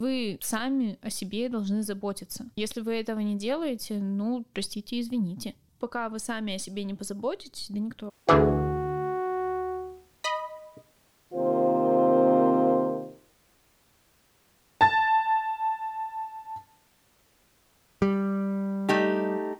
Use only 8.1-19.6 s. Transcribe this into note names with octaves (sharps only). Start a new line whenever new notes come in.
D2 D3 E3 F#4 G#4
D#5 B5
C3 D#3 A#3 C4 F4 C5
A5 A6
G3
A3 D#4 G4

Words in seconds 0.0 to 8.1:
Вы сами о себе должны заботиться. Если вы этого не делаете, ну, простите, извините. Пока вы сами о себе не позаботитесь, да никто